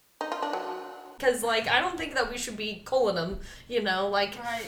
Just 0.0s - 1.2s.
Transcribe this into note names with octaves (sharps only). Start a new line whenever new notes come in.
D#4
F4
D4
F#3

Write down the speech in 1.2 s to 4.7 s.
Because like, I don't think that we should be calling him. You know, like Right.